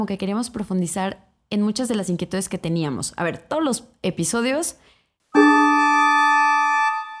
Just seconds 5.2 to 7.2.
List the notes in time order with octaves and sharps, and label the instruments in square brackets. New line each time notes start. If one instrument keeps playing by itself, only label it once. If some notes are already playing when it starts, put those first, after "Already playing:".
[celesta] D4 G#4 [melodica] A5 D6 [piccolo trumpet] D#6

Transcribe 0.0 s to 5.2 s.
que queríamos profundizar en muchas de las inquietudes que teníamos. A ver, todos los episodios